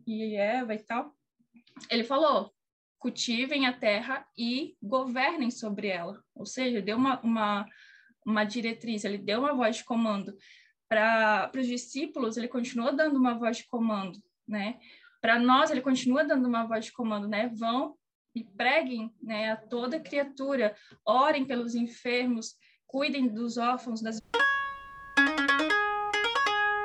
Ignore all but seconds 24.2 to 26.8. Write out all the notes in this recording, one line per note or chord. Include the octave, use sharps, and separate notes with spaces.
A#4
C#5
C#4
D#4
C#4
C#4
D#4
G#4
G#4
A#4
C#5
G#4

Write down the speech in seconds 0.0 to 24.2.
e Eva e tal, ele falou: cultivem a terra e governem sobre ela. Ou seja, deu uma, uma, uma diretriz, ele deu uma voz de comando. Para os discípulos, ele continua dando uma voz de comando, né? Para nós, ele continua dando uma voz de comando, né? Vão e preguem né, a toda criatura, orem pelos enfermos, cuidem dos órfãos, das